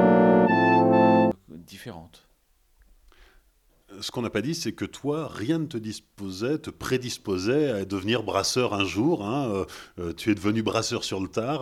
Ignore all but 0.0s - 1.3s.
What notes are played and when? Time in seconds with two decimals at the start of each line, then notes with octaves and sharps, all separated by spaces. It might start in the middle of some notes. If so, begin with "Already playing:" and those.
Already playing: B1 A2 F#3 A#3 D4
0.47 A2 F3 A3 C4 A5
0.93 A5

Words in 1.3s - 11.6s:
différentes ce qu'on n'a pas dit, c'est que toi, rien ne te disposait, te prédisposait à devenir brasseur un jour. Hein. Euh, euh, tu es devenu brasseur sur le tard.